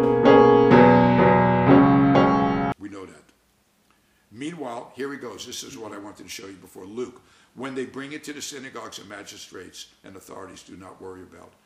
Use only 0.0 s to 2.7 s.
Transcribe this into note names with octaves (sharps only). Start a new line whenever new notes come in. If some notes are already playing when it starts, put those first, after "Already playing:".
Already playing: B2 A#3 C#4 G#4
B2 A#3 C#4 G#4
E2 B2 F#3
E2 B2 F#3
C#2 C#3 F#3 C#4
C#2 C#3 F#3 C#4